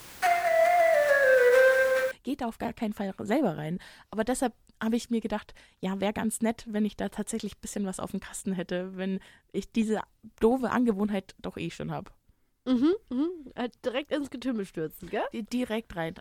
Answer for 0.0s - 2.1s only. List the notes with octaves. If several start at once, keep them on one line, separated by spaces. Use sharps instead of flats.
F#5
F5
F5
E5
F5
E5
D5
C#5
C5
B4
C5
C5